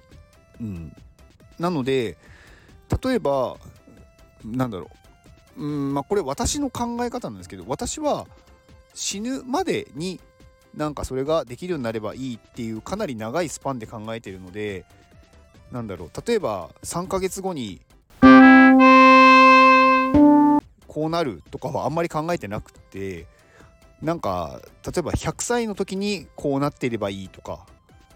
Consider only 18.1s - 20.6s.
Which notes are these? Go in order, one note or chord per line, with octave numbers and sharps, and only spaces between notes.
C4 G4
E4
C5
D4